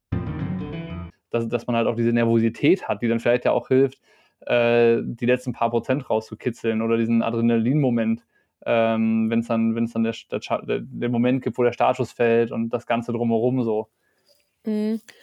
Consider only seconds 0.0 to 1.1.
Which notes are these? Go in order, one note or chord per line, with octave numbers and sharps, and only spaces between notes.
F2 A2 F3 C4
A1 E2 D3 D#3
G2 D3 F#3 C4
B1 D3
E3
F2